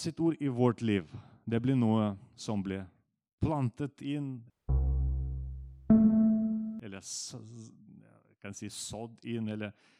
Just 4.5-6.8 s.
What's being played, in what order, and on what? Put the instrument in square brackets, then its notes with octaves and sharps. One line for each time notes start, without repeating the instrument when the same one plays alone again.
[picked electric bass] C2
A3